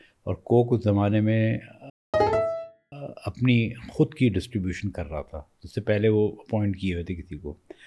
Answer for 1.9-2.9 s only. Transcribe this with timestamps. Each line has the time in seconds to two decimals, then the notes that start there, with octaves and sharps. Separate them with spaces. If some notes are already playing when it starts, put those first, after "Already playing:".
2.14 D#5
2.20 G#4
2.26 A4
2.33 E5